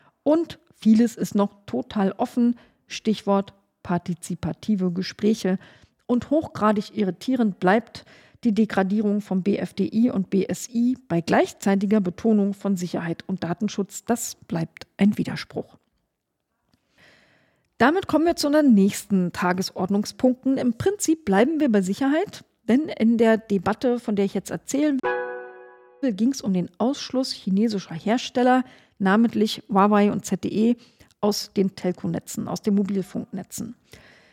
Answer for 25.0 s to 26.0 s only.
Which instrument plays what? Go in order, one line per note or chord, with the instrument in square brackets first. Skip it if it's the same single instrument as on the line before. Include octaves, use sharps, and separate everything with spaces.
[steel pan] F#4 B4 G#5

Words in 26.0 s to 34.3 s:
will, ging es um den Ausschluss chinesischer Hersteller, namentlich Huawei und ZTE, aus den Telco-Netzen, aus den Mobilfunknetzen.